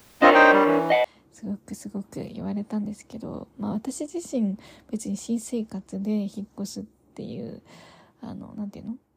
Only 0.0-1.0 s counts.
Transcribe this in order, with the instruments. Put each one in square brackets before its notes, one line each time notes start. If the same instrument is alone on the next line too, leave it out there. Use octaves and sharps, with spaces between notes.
[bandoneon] C4 F4 D#5 [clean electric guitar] D4 A#4 C#5
[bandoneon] D#4 C5 G5
G3
E3
[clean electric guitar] D#5 F#5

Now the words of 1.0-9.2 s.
すごくすごく言われたんですけど、まあ私自身別に新生活で引っ越すっていう、あの、なんていうの、